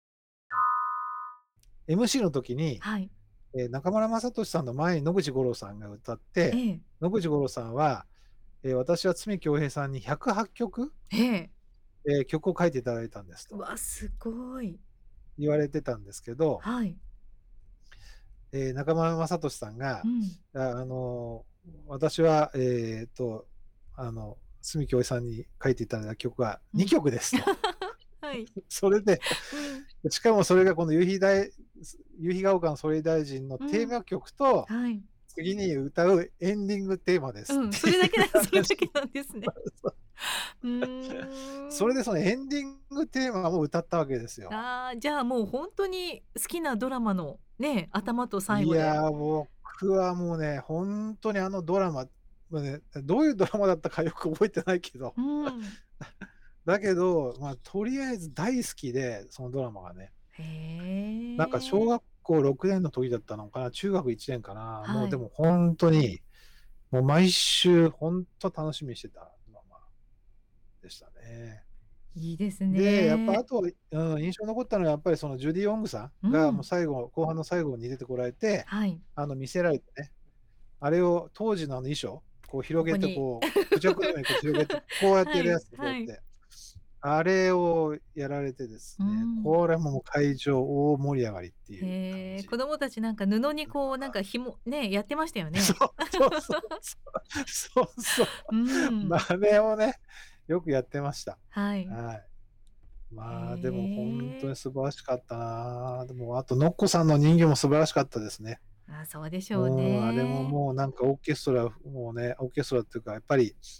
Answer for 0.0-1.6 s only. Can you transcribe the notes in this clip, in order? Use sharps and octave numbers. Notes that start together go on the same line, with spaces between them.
B5 C6 D#6 E6 F#6 A6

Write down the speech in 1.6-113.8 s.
MC の時に、はい。えー中村雅俊さんの前に野口五郎さんが歌って、ええ野口五郎さんは、えー私は渥美恭平さんに108曲、ええ。えー曲を書いていただいたんですとうわすごい。言われてたんですけど、はい。えー中村雅俊さんがう、ん。ああのー私は、えーと、あの、住京平さんに書いていただいた曲は2曲ですと。はい。それで、しかもそれがこの夕日大、夕日が丘の総理大臣のテーマ曲と、はい。次に歌うエンディングテーマです。うん。それだけだ。それだけなんですね。それでそのエンディングテーマも歌ったわけですよ。ああ、じゃあもう本当に好きなドラマのね、頭と最い後で。やー、僕はもうね、本当にあのドラマ、まあね、どういうドラマだったかよく覚えてないけど、うん。だけど、まあ、とりあえず大好きで、そのドラマがね、へえ。なんか小学校6年の時だったのかな、中学1年かな、はい。もうでも本当に、もう毎週、本当楽しみにしてたままでしたね。いいですね。で、やっぱあと、うん、印象に残ったのは、やっぱりそのジュディ・オングさんが、うん。もう最後、後半の最後に出てこられて、はい。あの見せられてね、あれを当時のあの衣装、こう広げて、ここう、クジャクのようにこう広げて、こうやってやるやつで、こうはい。やって、あれをやられてですね、うんこれも会場大盛り上がりっていう感じ。子供たちなんか布にこうなんか紐ねやってましたよね。そうそうそうそう。そうそう。うん。真似をね、よくやってました。はい。はい。まあ、でも本当に素晴らしかったな。でも、あと、ノッコさんの人形も素晴らしかったですね。あ、そうでしょうね。うんあれももうなんかオーケストラ、もうね、オーケストラっていうか、やっぱり